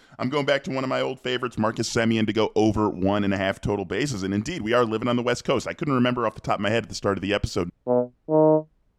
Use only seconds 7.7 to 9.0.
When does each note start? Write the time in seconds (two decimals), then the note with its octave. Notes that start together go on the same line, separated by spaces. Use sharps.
7.87 B2
8.30 D#3